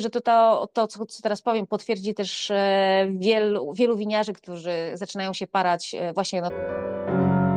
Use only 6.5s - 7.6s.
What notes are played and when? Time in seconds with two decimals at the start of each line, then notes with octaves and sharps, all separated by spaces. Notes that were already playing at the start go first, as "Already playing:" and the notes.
Already playing: F2 G3 B4 C#5
6.69 D5
7.08 F#2 C#3 F#3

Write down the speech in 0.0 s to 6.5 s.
że to, to, to co, co teraz powiem, potwierdzi też wielu, wielu winiarzy, którzy zaczynają się parać właśnie na